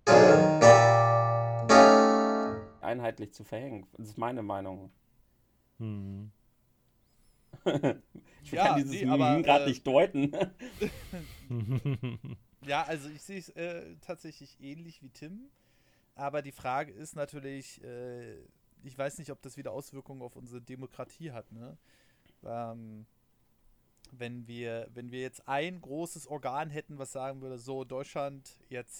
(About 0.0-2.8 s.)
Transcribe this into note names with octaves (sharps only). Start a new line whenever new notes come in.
B1 D3 F3 F#3 F4 G#4
D#3
A#2 G4 D5 E5 B5
A3 C#4 D#4 G4 F5 D#6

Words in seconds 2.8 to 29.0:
einheitlich zu verhängen. Das ist meine Meinung. Hm. ich ja, kann dieses nee, gerade äh, nicht deuten. ja, also ich sehe es äh, tatsächlich ähnlich wie Tim. Aber die Frage ist natürlich, äh, ich weiß nicht, ob das wieder Auswirkungen auf unsere Demokratie hat. Ne? Ähm, wenn wir, wenn wir jetzt ein großes Organ hätten, was sagen würde, so Deutschland jetzt